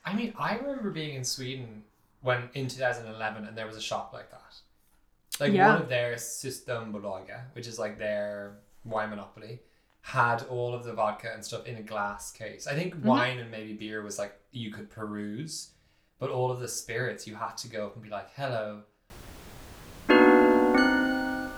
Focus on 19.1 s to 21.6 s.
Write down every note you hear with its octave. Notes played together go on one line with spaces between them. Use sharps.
A#3 B3 D4 D#4 F#4 B4
C4 D#4 F#6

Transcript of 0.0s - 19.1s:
I mean, I remember being in Sweden when in 2011, and there was a shop like that. Like Yeah. one of their system Systembolaget, which is like their wine monopoly, had all of the vodka and stuff in a glass case. I think Mm-hmm. wine and maybe beer was like you could peruse, but all of the spirits you had to go up and be like, "Hello,